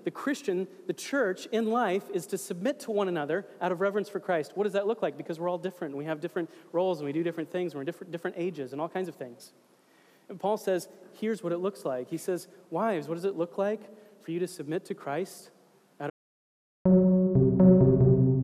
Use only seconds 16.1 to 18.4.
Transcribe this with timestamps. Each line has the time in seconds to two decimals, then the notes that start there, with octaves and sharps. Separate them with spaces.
16.85 F#3
17.35 C3
17.60 F#3
17.81 C3
18.01 C3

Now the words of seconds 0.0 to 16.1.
the Christian, the church in life is to submit to one another out of reverence for Christ. What does that look like? Because we're all different. We have different roles and we do different things. We're in different, different ages and all kinds of things. And Paul says, here's what it looks like. He says, Wives, what does it look like for you to submit to Christ out